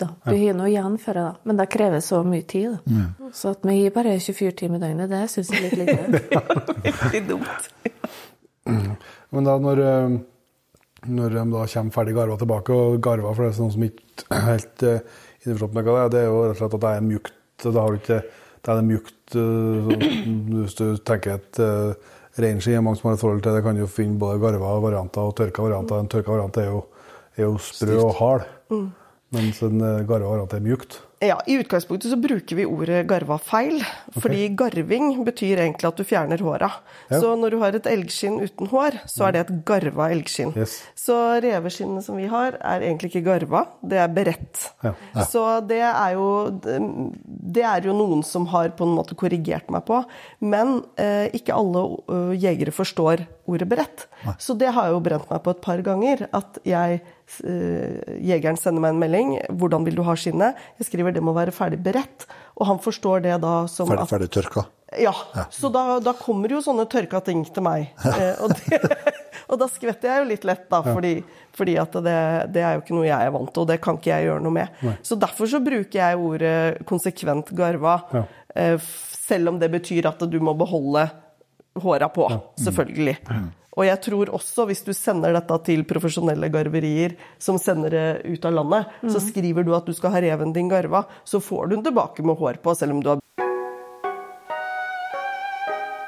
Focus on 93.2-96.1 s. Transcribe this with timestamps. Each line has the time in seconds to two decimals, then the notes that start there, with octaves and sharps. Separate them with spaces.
93.38 F#4 B4 G#5
94.04 G4 F#5 C#6
94.50 D#5 F#5 A#5
95.14 C#5 G5
95.67 G#4 D#5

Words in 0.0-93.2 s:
da. Du har noe igjen for det, da. men det krever så mye tid. da. Så at vi gir bare 24 timer i døgnet, det syns jeg er litt lite. Veldig dumt. Men da når, eh, når de da kommer ferdig garva tilbake, og garva for det er noen som ikke helt uh, innforstått med hva det er, det er jo rett og slett at det er mjukt. Da har du ikke, det er det mjukt eh, sånn, Hvis du tenker et reinskinn, er mange som har et forhold til det, kan jo finne både garva varianter og tørka varianter. En tørka variant er jo, er jo sprø og hard, mens en har at det er mjukt. Ja, I utgangspunktet så bruker vi ordet garva feil. Fordi garving betyr egentlig at du fjerner håra. Ja. Så når du har et elgskinn uten hår, så er det et garva elgskinn. Yes. Så reveskinnet som vi har, er egentlig ikke garva, det er beredt. Ja. Så det er jo Det er jo noen som har på en måte korrigert meg på. Men eh, ikke alle uh, jegere forstår ordet beredt. Så det har jeg jo brent meg på et par ganger. At jeg uh, Jegeren sender meg en melding. 'Hvordan vil du ha skinnet?' Jeg skriver 'det må være ferdig beredt'. Og han forstår det da som Ferdig, at ferdig tørka. ja, så da, da kommer jo sånne tørka ting til meg. Ja. og, det, og da skvetter jeg jo litt lett, da, fordi, fordi at det, det er jo ikke noe jeg er vant til, og det kan ikke jeg gjøre noe med. Så derfor så bruker jeg ordet konsekvent garva, Ja. eh, selv om det betyr at du må beholde håra på, selvfølgelig. Og jeg tror også, hvis du sender dette til profesjonelle garverier som sender det ut av landet, så skriver du at du skal ha reven din garva, så får du den tilbake med hår på, selv om du har